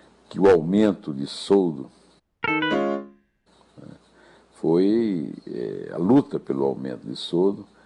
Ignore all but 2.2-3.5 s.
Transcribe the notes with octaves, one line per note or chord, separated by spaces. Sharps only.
A#4
D#3 A4
B4
G#3 C#4 F4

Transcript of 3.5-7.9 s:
né, foi é, a luta pelo aumento de soldo